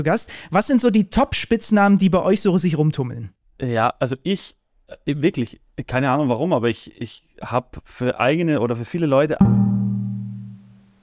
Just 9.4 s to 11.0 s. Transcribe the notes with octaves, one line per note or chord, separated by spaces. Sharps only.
A#2 G3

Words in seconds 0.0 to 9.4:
Gast. Was sind so die Top-Spitznamen, die bei euch so sich rumtummeln? Ja, also ich, äh, wirklich, keine Ahnung warum, aber ich, ich habe für eigene oder für viele Leute